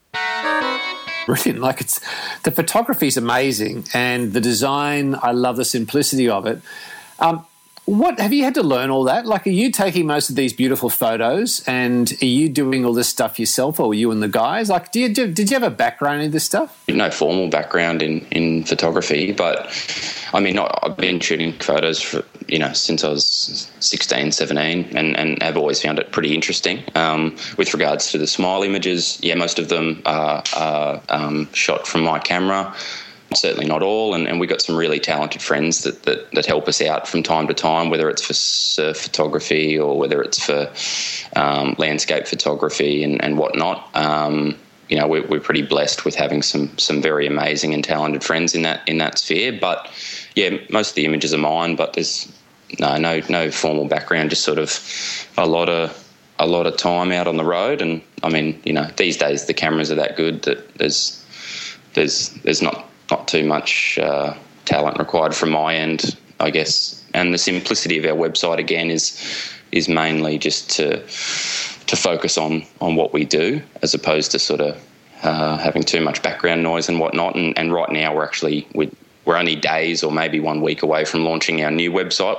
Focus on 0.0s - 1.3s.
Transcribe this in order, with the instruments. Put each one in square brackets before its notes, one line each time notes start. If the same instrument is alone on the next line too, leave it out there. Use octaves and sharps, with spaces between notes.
[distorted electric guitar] A3 [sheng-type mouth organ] F#5 A#5
[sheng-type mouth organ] D#4 C#5 D5
[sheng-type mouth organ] C4 B4 [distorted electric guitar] F#4
[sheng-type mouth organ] C#6
[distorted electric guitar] E4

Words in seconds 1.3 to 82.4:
brilliant. Like it's the photography is amazing, and the design. I love the simplicity of it. Um, what have you had to learn all that? Like, are you taking most of these beautiful photos, and are you doing all this stuff yourself, or you and the guys? Like, do you, did you have a background in this stuff? No formal background in in photography, but I mean, I've been shooting photos for you know since I was 16, 17, and and have always found it pretty interesting. Um, with regards to the smile images, yeah, most of them are, are um, shot from my camera certainly not all. And, and we've got some really talented friends that, that, that, help us out from time to time, whether it's for surf photography or whether it's for um, landscape photography and, and whatnot. Um, you know, we're, we're pretty blessed with having some some very amazing and talented friends in that in that sphere. But yeah, most of the images are mine, but there's no no no formal background, just sort of a lot of a lot of time out on the road. And I mean, you know, these days the cameras are that good that there's there's there's not not too much uh, talent required from my end, I guess. And the simplicity of our website again is is mainly just to to focus on on what we do, as opposed to sort of uh, having too much background noise and whatnot. And, and right now, we're actually we're, we're only days or maybe one week away from launching our new website,